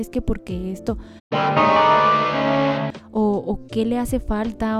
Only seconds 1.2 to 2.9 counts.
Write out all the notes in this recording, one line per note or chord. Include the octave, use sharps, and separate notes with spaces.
A#2 D3 G3 C4
D2 G#3 A3 D#4 C#5
D#4 B4 D5
C#4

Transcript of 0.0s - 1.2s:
Es que ¿por qué esto?